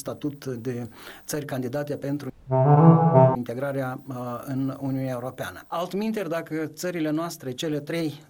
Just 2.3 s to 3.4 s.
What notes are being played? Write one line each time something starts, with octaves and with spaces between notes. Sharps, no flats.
C3
D3
D3
E3
C3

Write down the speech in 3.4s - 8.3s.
integrare integrarea uh, în Uniunea Europeană. Altminteri, dacă țările noastre, cele trei,